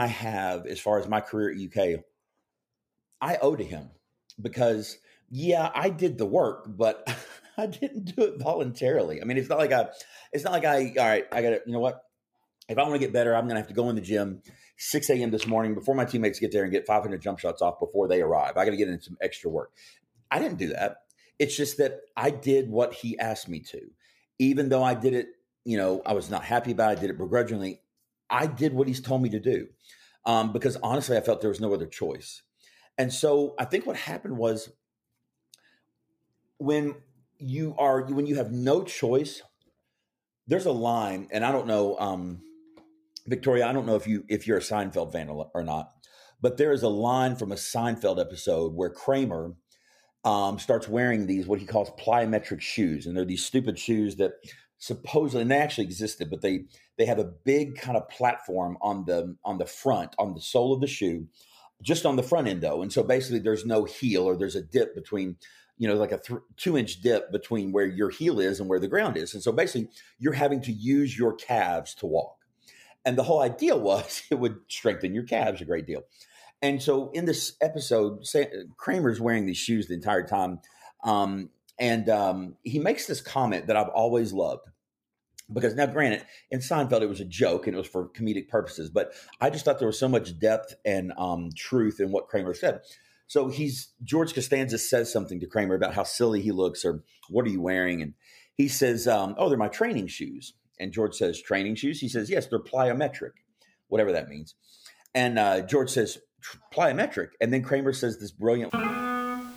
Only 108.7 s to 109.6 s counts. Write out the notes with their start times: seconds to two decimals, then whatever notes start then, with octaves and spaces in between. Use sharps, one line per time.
108.73 A#3
108.79 A3
108.84 G#4
108.89 B3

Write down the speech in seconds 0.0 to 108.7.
have as far as my career at UK, I owe to him because, yeah, I did the work, but I didn't do it voluntarily. I mean, it's not like I, it's not like I, all right, I got to, you know what? If I want to get better, I'm going to have to go in the gym 6 a.m. this morning before my teammates get there and get 500 jump shots off before they arrive. I got to get in some extra work. I didn't do that. It's just that I did what he asked me to even though I did it, you know, I was not happy about it, I did it begrudgingly. I did what he's told me to do um, because honestly, I felt there was no other choice. And so I think what happened was when you are when you have no choice, there's a line, and I don't know, um, Victoria, I don't know if you if you're a Seinfeld fan or not, but there is a line from a Seinfeld episode where Kramer um, starts wearing these what he calls plyometric shoes, and they're these stupid shoes that supposedly and they actually existed, but they they have a big kind of platform on the on the front on the sole of the shoe, just on the front end though, and so basically there's no heel or there's a dip between you know like a th- two inch dip between where your heel is and where the ground is, and so basically you're having to use your calves to walk. And the whole idea was it would strengthen your calves a great deal. And so in this episode, Kramer's wearing these shoes the entire time. Um, and um, he makes this comment that I've always loved. Because now, granted, in Seinfeld, it was a joke and it was for comedic purposes, but I just thought there was so much depth and um, truth in what Kramer said. So he's George Costanza says something to Kramer about how silly he looks or what are you wearing? And he says, um, Oh, they're my training shoes. And George says, Training shoes? He says, Yes, they're plyometric, whatever that means. And uh, George says, plyometric. And then Kramer says this brilliant